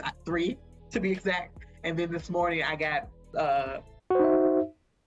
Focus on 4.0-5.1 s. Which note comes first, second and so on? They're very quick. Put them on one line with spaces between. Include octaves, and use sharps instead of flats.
F#4 C5 D#4 E5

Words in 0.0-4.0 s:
uh, three to be exact. And then this morning I got uh,